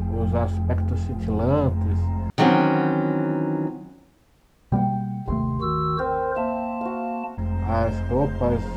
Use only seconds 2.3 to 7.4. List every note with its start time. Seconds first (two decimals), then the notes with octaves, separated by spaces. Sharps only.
2.38 D#3 E3 F#3 G3 C4 C#4
4.72 B2 G3 A#3 F#5 G5
5.28 G1 D#2 C3 A3 C6
5.62 D#3 F#4 E6
5.99 C4 A#4 C5
6.37 A#3 E5 A5
6.81 F#4 F5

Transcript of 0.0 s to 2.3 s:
os aspectos cintilantes,